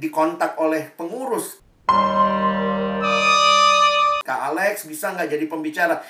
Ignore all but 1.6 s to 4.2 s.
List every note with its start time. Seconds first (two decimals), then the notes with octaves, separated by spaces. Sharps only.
1.89 D#2 G3 C6
3.03 D5 D#6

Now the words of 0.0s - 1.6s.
dikontak oleh pengurus.